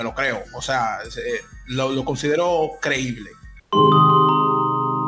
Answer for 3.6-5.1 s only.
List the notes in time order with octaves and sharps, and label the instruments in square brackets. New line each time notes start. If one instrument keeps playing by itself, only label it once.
[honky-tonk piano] C3 D#3 G#3 [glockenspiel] C6
[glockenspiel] D#6
C6
A#5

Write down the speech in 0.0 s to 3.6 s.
lo creo. O sea, eh, lo, lo, considero creíble.